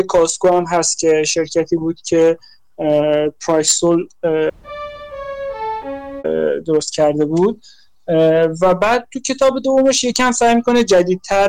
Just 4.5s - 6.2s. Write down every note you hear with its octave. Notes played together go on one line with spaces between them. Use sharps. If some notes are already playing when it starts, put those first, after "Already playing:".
D5
C#5
A4
C#4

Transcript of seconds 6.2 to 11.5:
درست کرده بود. و بعد تو کتاب دومش یکم سعی می‌کنه جدیدتر